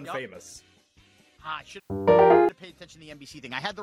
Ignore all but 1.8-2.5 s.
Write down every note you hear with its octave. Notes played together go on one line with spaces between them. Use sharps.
G2
F3 A#4 D5
G4 A#4
F4 G#4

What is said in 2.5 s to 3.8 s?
have paid attention to the NBC thing. I had the